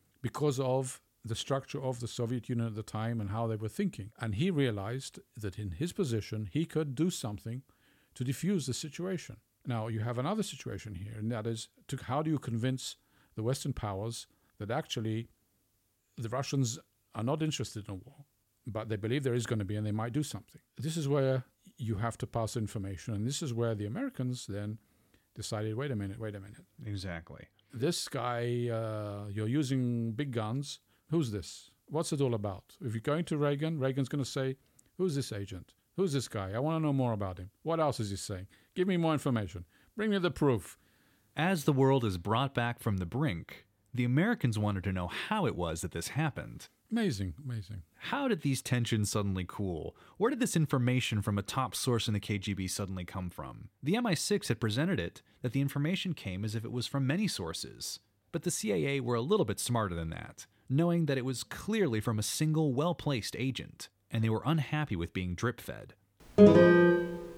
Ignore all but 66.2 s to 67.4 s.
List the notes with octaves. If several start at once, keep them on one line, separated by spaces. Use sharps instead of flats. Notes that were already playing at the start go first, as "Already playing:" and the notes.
G#3
E3
F3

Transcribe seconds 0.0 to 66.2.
because of the structure of the Soviet Union at the time and how they were thinking. And he realized that in his position, he could do something to diffuse the situation. Now, you have another situation here, and that is to, how do you convince the Western powers that actually the Russians are not interested in a war, but they believe there is going to be and they might do something? This is where you have to pass information, and this is where the Americans then decided wait a minute, wait a minute. Exactly. This guy, uh, you're using big guns Who's this? What's it all about? If you're going to Reagan, Reagan's going to say, Who's this agent? Who's this guy? I want to know more about him. What else is he saying? Give me more information. Bring me the proof. As the world is brought back from the brink, the Americans wanted to know how it was that this happened. Amazing, amazing. How did these tensions suddenly cool? Where did this information from a top source in the KGB suddenly come from? The MI6 had presented it that the information came as if it was from many sources. But the CIA were a little bit smarter than that knowing that it was clearly from a single well placed agent, and they were unhappy with being drip fed.